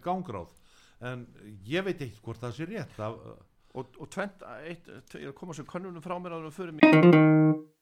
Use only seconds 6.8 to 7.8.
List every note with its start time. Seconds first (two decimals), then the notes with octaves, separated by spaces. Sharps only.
6.83 D#4
6.93 D#3
7.03 F3
7.13 D#3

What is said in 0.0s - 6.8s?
gangráð. En ég veit eitt hvort það sé rétt. Það, og, og tvent, eitt, ég er að koma sem könnunum frá mér en við förum